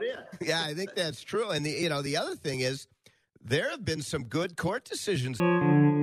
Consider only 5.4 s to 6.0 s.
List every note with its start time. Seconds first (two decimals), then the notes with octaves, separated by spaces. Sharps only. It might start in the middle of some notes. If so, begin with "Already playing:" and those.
Already playing: F3 C#5
5.61 D3